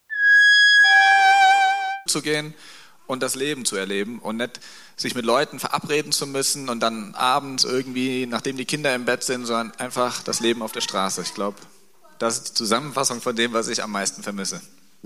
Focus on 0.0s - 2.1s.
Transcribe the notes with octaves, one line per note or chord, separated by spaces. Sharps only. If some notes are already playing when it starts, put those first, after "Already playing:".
G#6
G5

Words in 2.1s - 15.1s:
zu gehen und das Leben zu erleben und nicht sich mit Leuten verabreden zu müssen und dann abends irgendwie, nachdem die Kinder im Bett sind, sondern einfach das Leben auf der Straße. Ich glaube, das ist die Zusammenfassung von dem, was ich am meisten vermisse.